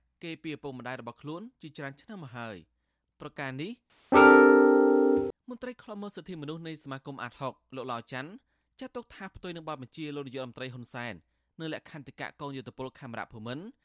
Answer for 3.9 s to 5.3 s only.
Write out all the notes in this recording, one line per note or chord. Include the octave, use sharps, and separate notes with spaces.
C4 D4 G4 A4 A#4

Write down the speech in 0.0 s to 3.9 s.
គេពីឪពុកម្ដាយរបស់ខ្លួនជាច្រើនឆ្នាំមកហើយប្រការនេះ